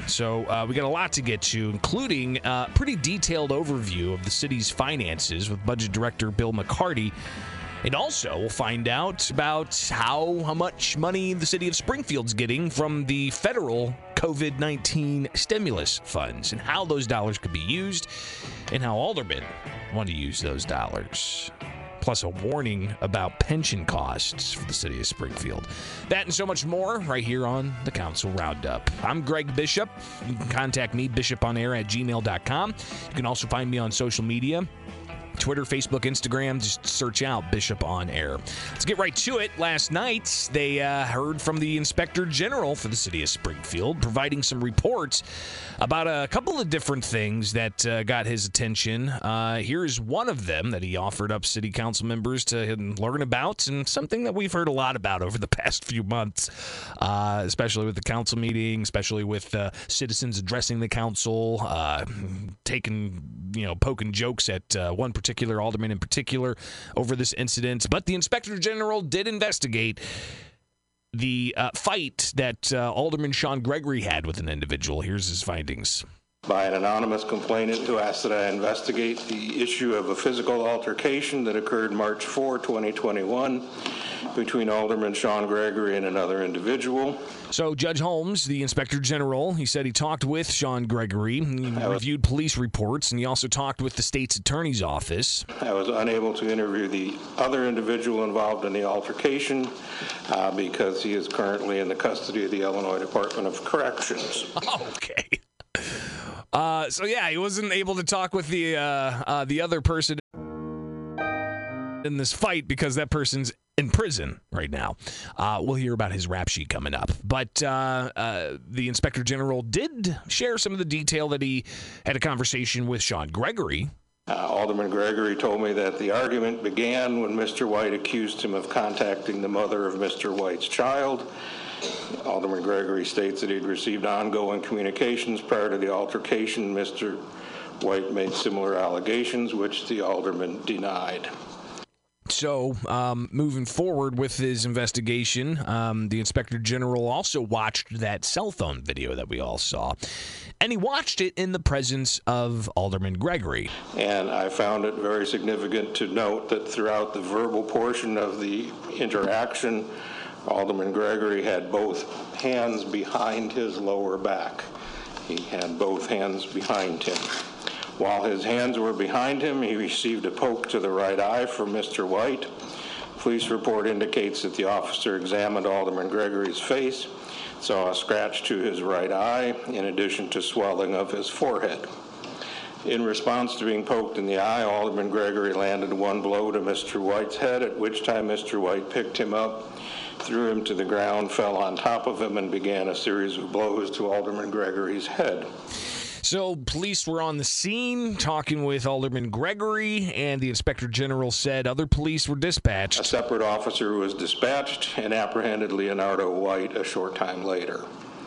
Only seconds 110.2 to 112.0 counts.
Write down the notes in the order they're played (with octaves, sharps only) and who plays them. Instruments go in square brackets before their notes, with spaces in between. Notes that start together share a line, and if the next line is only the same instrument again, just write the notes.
[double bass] D#2
[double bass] G#1 D#4 [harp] D#5 G5
[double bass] C3